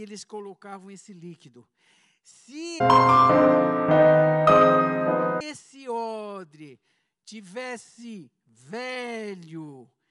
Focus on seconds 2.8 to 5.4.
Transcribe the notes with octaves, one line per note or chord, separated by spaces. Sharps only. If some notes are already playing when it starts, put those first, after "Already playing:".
Already playing: B2 G#3 C4 F5
C6
D6
D3 F3 C4 D#4
D#3 B3 D#4
F3 G#3 C4 D#4 D#6
F3 B3 D#4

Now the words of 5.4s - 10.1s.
esse odre tivesse velho,